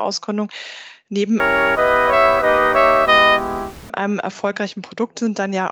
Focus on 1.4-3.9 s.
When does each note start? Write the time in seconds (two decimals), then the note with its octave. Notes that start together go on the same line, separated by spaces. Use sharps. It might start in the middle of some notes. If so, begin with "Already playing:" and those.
Already playing: G3 C#4 E4 G4 A#4 C#5
1.76 B3 E4 G4 B4 D#5
2.08 C#5 E5
2.41 A#3 D#4 G4 B4 D#5
2.73 C#5 E5
3.05 G#3 B3 E4 G4 B4 D#5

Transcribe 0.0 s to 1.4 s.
Ausgründung. Neben